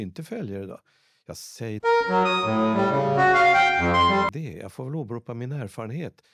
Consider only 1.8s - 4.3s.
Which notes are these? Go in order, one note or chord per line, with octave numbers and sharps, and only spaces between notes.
A#4
F#3
D#6
A2
G3
C#3
F#4
F5
G5
F2
C6
G3